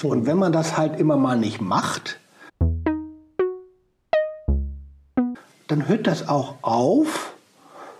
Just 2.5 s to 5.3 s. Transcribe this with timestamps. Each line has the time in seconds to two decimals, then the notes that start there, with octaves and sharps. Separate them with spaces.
2.61 E2
2.86 D#4
3.39 F#4
4.13 D#5
4.48 C#2
5.17 B3